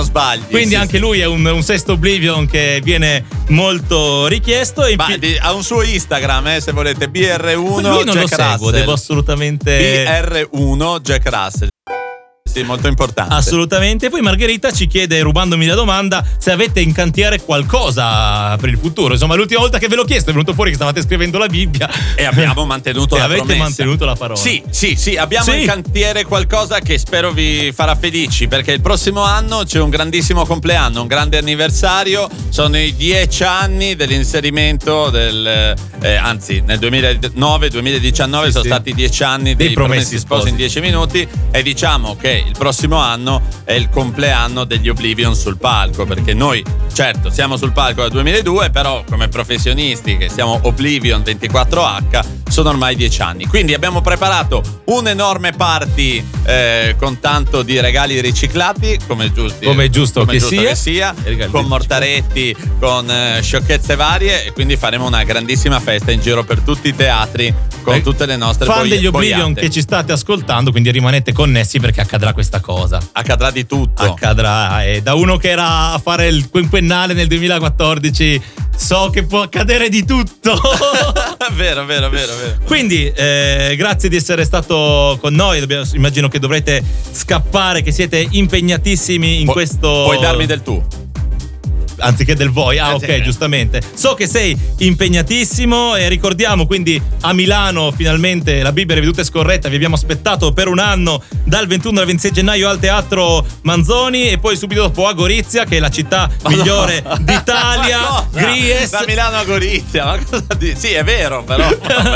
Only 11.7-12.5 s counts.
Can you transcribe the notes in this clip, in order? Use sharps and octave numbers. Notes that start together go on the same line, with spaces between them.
B4 F#5 G5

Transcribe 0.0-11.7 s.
sbagli. Quindi sì, anche sì. lui è un, un sesto Oblivion che viene molto richiesto. E Ma di- ha un suo Instagram, eh, se volete, BR1 lui non lo Jack seguo, Russell. devo assolutamente. BR1 Jack Russell,